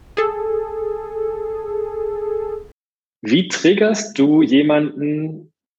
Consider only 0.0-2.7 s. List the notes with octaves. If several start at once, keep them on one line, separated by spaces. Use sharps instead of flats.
G#4 A4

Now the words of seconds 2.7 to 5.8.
Wie triggerst du jemanden,